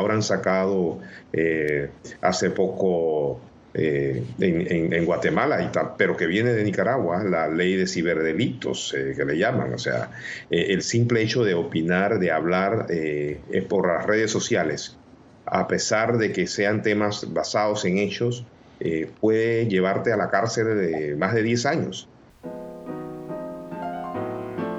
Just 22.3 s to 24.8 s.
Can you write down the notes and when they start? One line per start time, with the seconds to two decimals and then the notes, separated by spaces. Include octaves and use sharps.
22.43 F3 G#3 B3
22.86 D#3 F#3 B3 D#4
23.29 F3 G#3 C4 D#4
23.71 F3 G#3 C4 A5
23.82 F5
23.93 F#5
24.04 C6
24.14 A2 F#3 B3 D#4
24.57 A2 F3 A3 D4